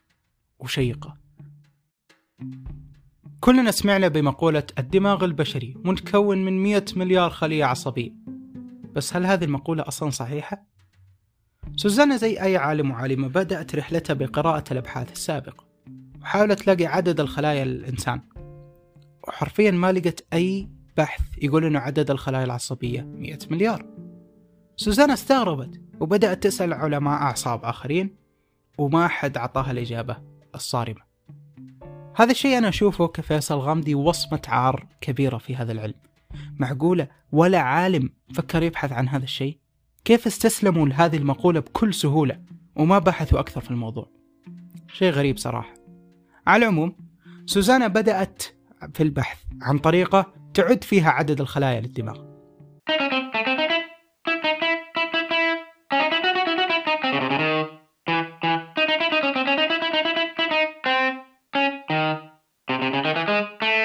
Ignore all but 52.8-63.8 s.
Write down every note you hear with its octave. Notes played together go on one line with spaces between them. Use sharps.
D#4
C#4
C4
A3
C4
D#4
E4
E4
D#4
E4
E4
E4
E4
C#4
D#4
E4
F#4
F#4
E4
F#4
E4
D#4
C4
C#3
C3
C#3
D#3
E3
E3
D#4
D#4
E4
D#4
C#4
C4
C#4
D#4
E4
E4
D#4
E4
E4
E4
D#4
C4
C#4
D#3
C3
C3
C#3
D#3
E3
G#3
A3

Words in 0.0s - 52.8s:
وشيقة. كلنا سمعنا بمقولة الدماغ البشري متكون من 100 مليار خلية عصبية. بس هل هذه المقولة أصلا صحيحة؟ سوزانا زي أي عالم وعالمة بدأت رحلتها بقراءة الأبحاث السابقة وحاولت تلاقي عدد الخلايا للإنسان وحرفيا ما لقت أي بحث يقول أنه عدد الخلايا العصبية 100 مليار. سوزانا استغربت وبدأت تسأل علماء أعصاب آخرين وما حد أعطاها الإجابة الصارمة. هذا الشيء أنا أشوفه كفيصل غامدي وصمة عار كبيرة في هذا العلم. معقولة ولا عالم فكر يبحث عن هذا الشيء؟ كيف استسلموا لهذه المقولة بكل سهولة وما بحثوا أكثر في الموضوع؟ شيء غريب صراحة. على العموم سوزانا بدأت في البحث عن طريقة تعد فيها عدد الخلايا للدماغ.